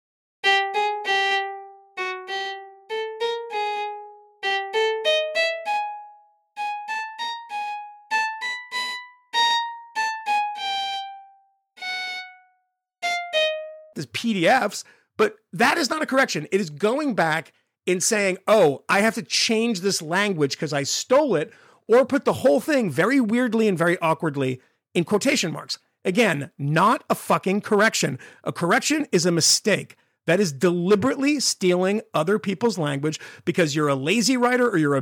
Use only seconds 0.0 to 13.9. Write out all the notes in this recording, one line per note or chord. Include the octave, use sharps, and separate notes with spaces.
G4
G#4
G4
F#4
G4
A4
A#4
G#4
G4
A4
D#5
E5
G#5
G#5
A5
A#5
G#5
A5
B5
B5
A#5
A5
G#5
G5
F#5
F5
D#5